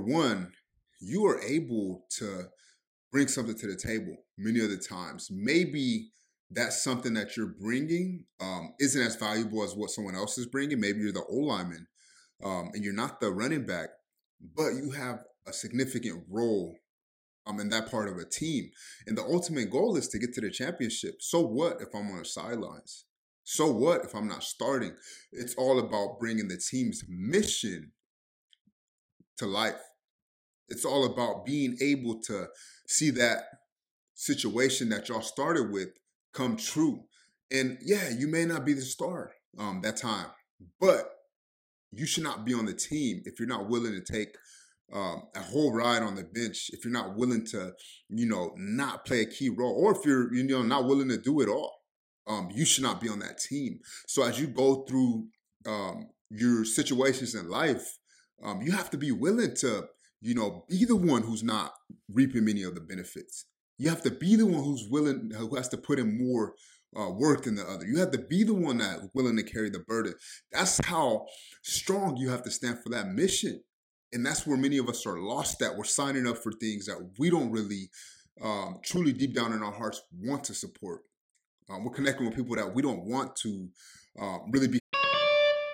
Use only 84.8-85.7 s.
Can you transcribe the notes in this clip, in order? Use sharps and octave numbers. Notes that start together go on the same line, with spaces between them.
C#5
C#5
D5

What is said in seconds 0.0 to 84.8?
one, you are able to bring something to the table many of the times. Maybe that's something that you're bringing um, isn't as valuable as what someone else is bringing. Maybe you're the O lineman um, and you're not the running back, but you have a significant role um, in that part of a team. And the ultimate goal is to get to the championship. So what if I'm on the sidelines? So what if I'm not starting? It's all about bringing the team's mission to life. It's all about being able to see that situation that y'all started with come true. And yeah, you may not be the star um, that time, but you should not be on the team if you're not willing to take um, a whole ride on the bench, if you're not willing to, you know, not play a key role, or if you're, you know, not willing to do it all, um, you should not be on that team. So as you go through um, your situations in life, um, you have to be willing to, you know, be the one who's not reaping many of the benefits. You have to be the one who's willing, who has to put in more uh, work than the other. You have to be the one that's willing to carry the burden. That's how strong you have to stand for that mission. And that's where many of us are lost at. We're signing up for things that we don't really um, truly deep down in our hearts want to support. Um, we're connecting with people that we don't want to um, really be